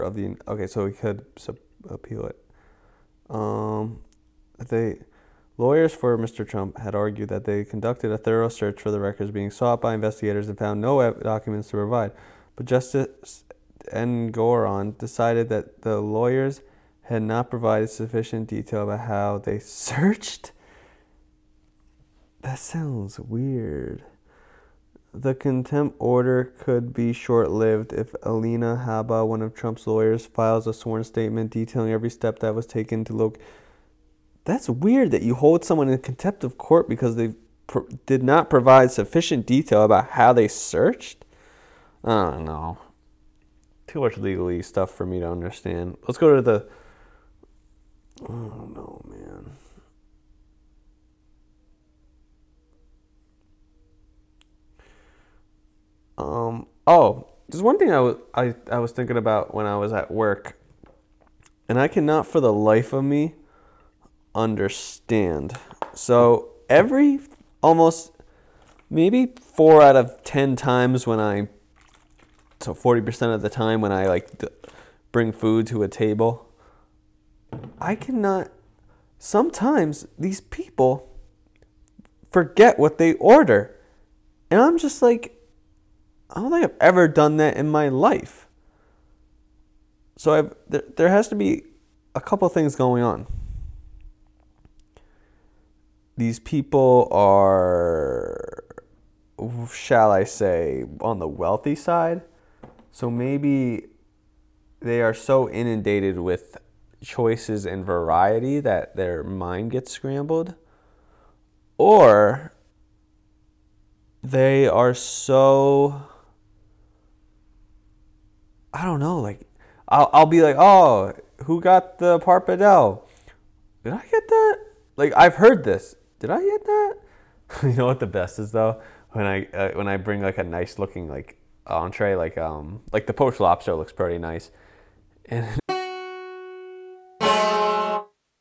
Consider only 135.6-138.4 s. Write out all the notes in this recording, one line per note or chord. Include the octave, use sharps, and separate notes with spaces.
F#4
F#3 G#3 A3